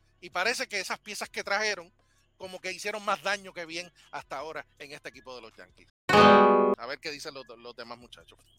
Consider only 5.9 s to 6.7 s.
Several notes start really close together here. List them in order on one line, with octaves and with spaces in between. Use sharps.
F#4 G#3 B3 G3